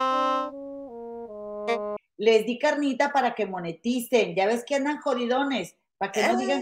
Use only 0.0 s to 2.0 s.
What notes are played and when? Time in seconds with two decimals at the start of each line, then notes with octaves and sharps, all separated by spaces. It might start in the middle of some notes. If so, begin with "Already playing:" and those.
Already playing: C4
0.12 D4
0.51 C#4
0.89 A#3
1.29 G#3
1.68 A#3